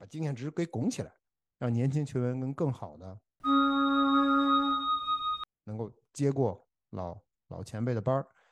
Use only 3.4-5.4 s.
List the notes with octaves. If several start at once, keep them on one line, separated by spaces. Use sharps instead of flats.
C#4 D#6